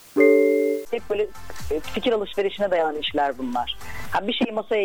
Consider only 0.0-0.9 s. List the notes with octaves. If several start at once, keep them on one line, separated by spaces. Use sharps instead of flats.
D4 G4 A4 C#5 C7